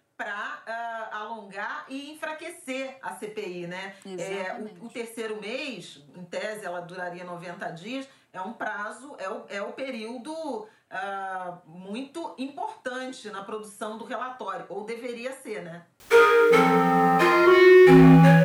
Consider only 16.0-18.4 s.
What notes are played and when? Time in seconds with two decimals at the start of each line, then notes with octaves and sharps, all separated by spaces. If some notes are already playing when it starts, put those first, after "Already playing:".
16.11 D#4 G#4 A#4
16.52 F3 F#3 C4 A4
17.20 F4 A#4 D#5 C6
17.47 F#4
17.87 E3 C4
18.23 C#5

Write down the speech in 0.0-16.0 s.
para uh, alongar e enfraquecer a CPI, né? É, o, o, terceiro mês, em tese, ela duraria 90 dias, é um prazo, é o, é o período uh, muito importante na produção do relatório, ou deveria ser, né?